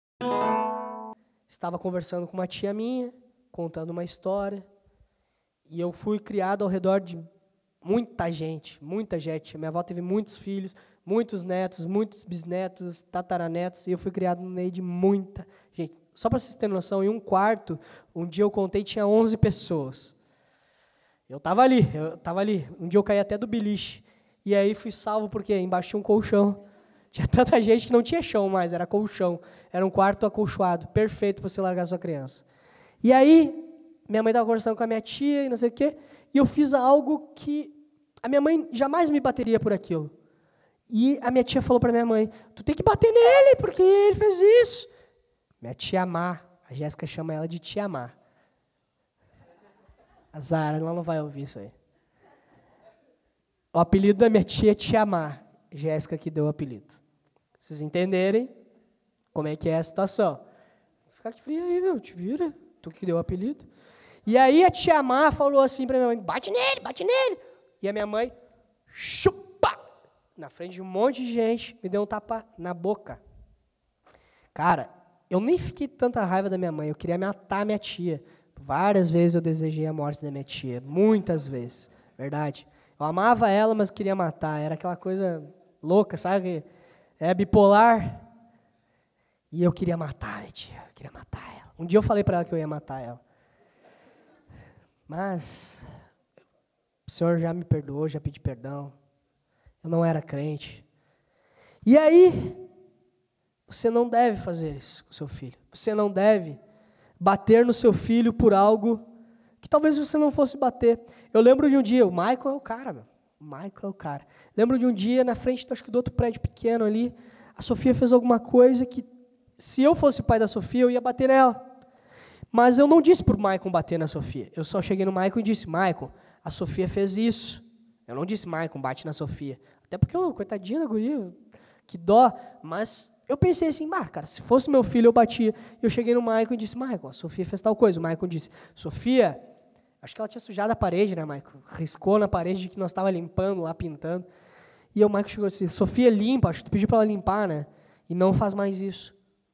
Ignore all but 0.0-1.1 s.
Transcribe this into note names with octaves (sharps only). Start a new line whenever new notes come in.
B3
G#3
A3